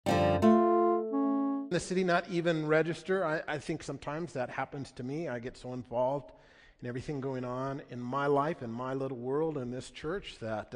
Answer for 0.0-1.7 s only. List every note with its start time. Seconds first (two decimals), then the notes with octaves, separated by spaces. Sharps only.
0.06 F#2 D3 F3 G3
0.42 A3 F4
1.12 C#4